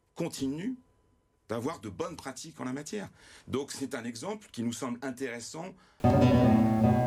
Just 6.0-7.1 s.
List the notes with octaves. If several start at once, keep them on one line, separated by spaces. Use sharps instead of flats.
B2
C#3
B2
B2
A2
B2